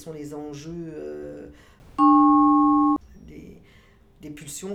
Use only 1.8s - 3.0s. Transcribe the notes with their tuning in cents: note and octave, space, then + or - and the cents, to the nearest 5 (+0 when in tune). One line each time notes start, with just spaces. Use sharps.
D4 +15 G#5 -40 C#6 -30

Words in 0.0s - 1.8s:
sont les enjeux euh,